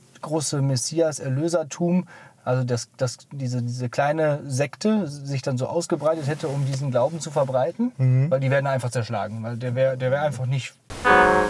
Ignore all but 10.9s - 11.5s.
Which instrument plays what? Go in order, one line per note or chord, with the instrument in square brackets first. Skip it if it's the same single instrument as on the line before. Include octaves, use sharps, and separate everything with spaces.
[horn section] G#2 F#3 B3